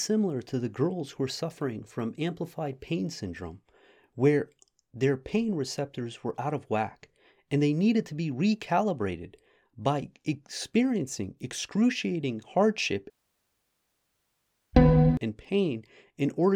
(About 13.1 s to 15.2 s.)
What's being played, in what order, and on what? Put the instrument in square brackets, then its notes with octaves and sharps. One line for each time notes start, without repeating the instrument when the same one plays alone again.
[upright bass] D#3 [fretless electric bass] B3